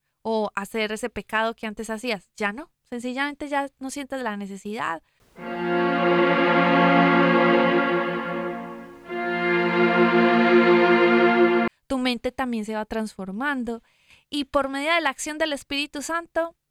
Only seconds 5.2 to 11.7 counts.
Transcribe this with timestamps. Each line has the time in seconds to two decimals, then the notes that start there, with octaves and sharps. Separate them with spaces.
5.41 F3 A#3 C#4
9.09 F3 A#3 F4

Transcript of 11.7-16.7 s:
Tu mente también se va transformando y por medio de la acción del Espíritu Santo